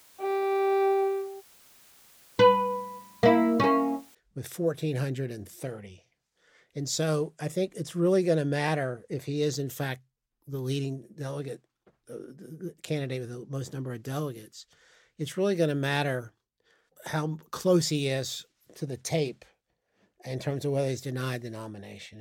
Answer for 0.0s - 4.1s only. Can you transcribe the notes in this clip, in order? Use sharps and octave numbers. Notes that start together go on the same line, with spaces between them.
G4
B4
A#3 E4
A#3 C#4